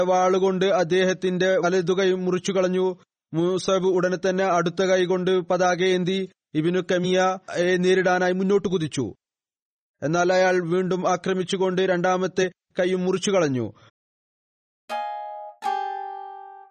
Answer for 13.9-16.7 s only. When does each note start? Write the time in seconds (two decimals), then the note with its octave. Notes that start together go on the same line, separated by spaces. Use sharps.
14.89 D#5 F5 G#5
15.62 G4 G#4 A5